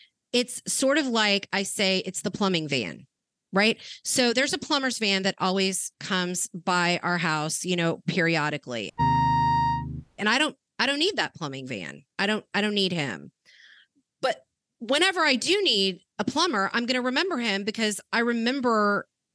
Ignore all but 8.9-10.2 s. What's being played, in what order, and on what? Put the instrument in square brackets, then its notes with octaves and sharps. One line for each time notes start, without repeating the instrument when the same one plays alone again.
[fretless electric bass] D#2 C3 [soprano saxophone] A#5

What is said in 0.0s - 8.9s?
it's sort of like I say, it's the plumbing van, right? So there's a plumber's van that always comes by our house, you know, periodically.